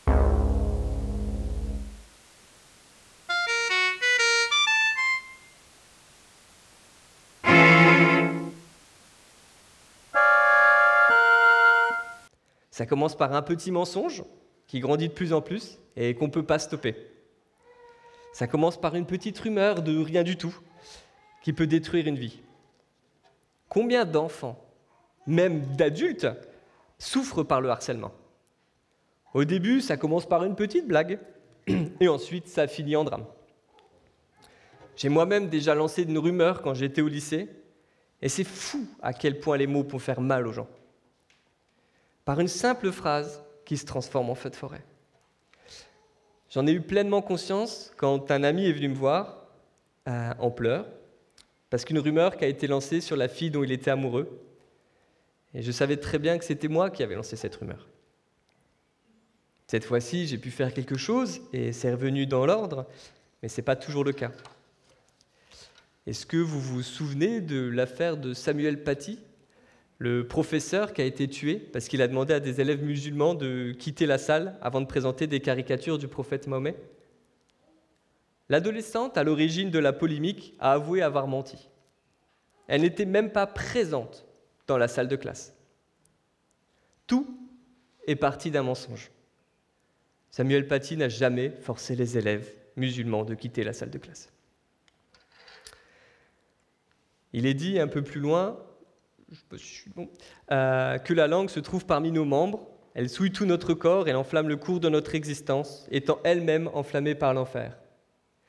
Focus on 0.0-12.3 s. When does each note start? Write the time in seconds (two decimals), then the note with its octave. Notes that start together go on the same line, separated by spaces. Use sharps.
0.07 G#1 C#2
3.29 F5
3.47 A#4
3.70 F#4
4.02 B4
4.19 A#4
4.51 D6
4.67 A5
4.97 C6
7.46 E3 F3 C#4 F4 A4
10.15 C#5 D5 F5 G#5
11.09 A#4 F#6